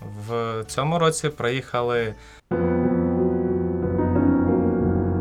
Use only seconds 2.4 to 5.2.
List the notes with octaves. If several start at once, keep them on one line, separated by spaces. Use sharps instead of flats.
F2 B3
F2
F#3
F2
F#1 B3
D#4
F2 C#4
F#3 A#3
F#1